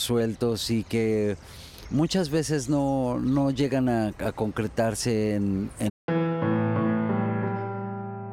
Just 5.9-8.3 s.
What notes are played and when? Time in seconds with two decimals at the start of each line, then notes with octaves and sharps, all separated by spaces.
6.08 E3
6.42 A2
6.76 A2
7.09 G3
7.43 G3